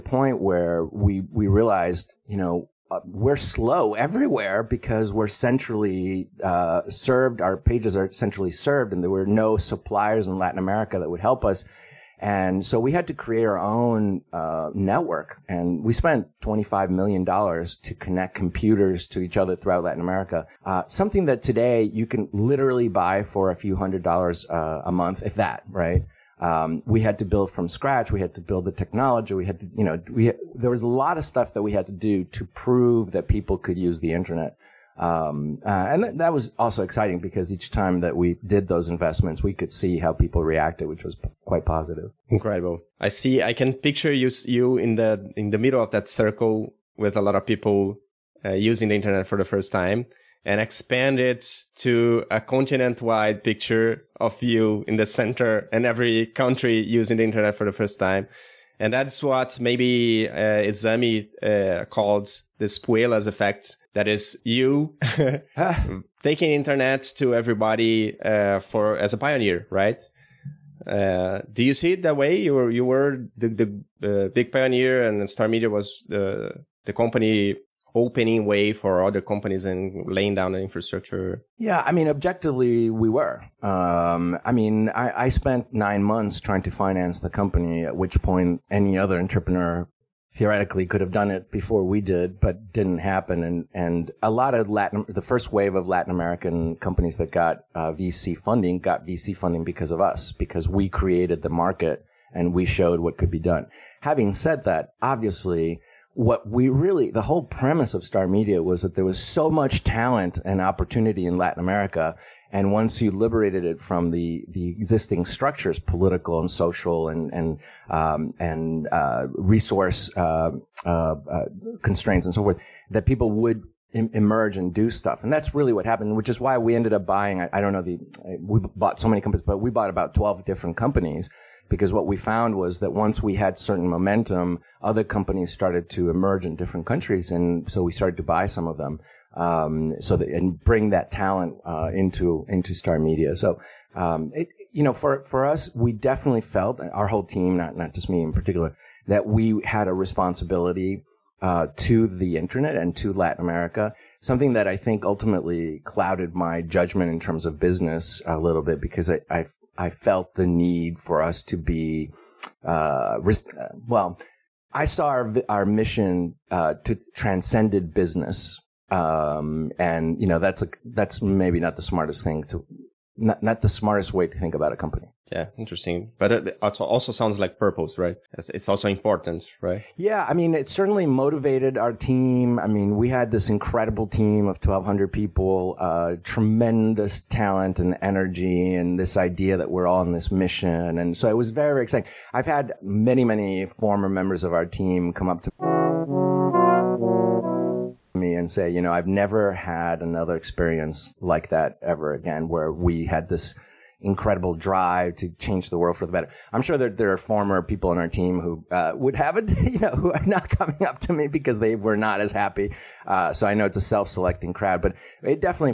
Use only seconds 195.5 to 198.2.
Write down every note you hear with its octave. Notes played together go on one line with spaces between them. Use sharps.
C#3 E3 F#4
C#3 F#3
B2 F#3 F4
A#2 F#3
B2 F#3 E4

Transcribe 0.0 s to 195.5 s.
point where we we realized, you know, uh, we're slow everywhere because we're centrally uh, served. Our pages are centrally served, and there were no suppliers in Latin America that would help us. And so we had to create our own uh, network, and we spent twenty-five million dollars to connect computers to each other throughout Latin America. Uh, something that today you can literally buy for a few hundred dollars uh, a month, if that, right? Um, we had to build from scratch. We had to build the technology. We had to, you know, we there was a lot of stuff that we had to do to prove that people could use the internet. Um, uh, and th- that was also exciting because each time that we did those investments, we could see how people reacted, which was p- quite positive. Incredible. I see. I can picture you you in the in the middle of that circle with a lot of people uh, using the internet for the first time, and expand it to a continent-wide picture of you in the center and every country using the internet for the first time. And that's what maybe uh, Izami uh, called the Espuelas effect. That is you taking internet to everybody uh, for as a pioneer, right? Uh, do you see it that way? You were you were the the uh, big pioneer, and Star Media was the the company opening way for other companies and laying down the infrastructure? Yeah, I mean, objectively, we were. Um, I mean, I, I spent nine months trying to finance the company, at which point any other entrepreneur theoretically could have done it before we did, but didn't happen. And, and a lot of Latin, the first wave of Latin American companies that got uh, VC funding got VC funding because of us, because we created the market and we showed what could be done. Having said that, obviously, what we really, the whole premise of Star Media was that there was so much talent and opportunity in Latin America. And once you liberated it from the, the existing structures, political and social and, and, um, and, uh, resource, uh, uh, uh constraints and so forth, that people would emerge and do stuff. And that's really what happened, which is why we ended up buying, I, I don't know the, we bought so many companies, but we bought about 12 different companies because what we found was that once we had certain momentum, other companies started to emerge in different countries, and so we started to buy some of them, um, so that and bring that talent uh, into into Star Media. So, um, it, you know, for for us, we definitely felt our whole team, not not just me in particular, that we had a responsibility uh, to the internet and to Latin America. Something that I think ultimately clouded my judgment in terms of business a little bit because I, I I felt the need for us to be, uh, well, I saw our, our mission, uh, to transcended business. Um, and, you know, that's a, that's maybe not the smartest thing to, not, not the smartest way to think about a company. Yeah, interesting. But it also also sounds like purpose, right? It's, it's also important, right? Yeah, I mean, it certainly motivated our team. I mean, we had this incredible team of 1,200 people, uh, tremendous talent and energy, and this idea that we're all on this mission. And so it was very, very exciting. I've had many, many former members of our team come up to